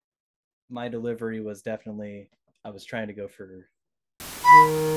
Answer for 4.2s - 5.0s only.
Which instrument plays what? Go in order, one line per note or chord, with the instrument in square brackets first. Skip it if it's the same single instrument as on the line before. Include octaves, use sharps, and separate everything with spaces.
[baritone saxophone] D#3 [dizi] B5